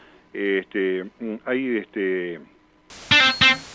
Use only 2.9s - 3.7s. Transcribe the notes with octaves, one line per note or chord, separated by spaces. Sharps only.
D4
C4
C4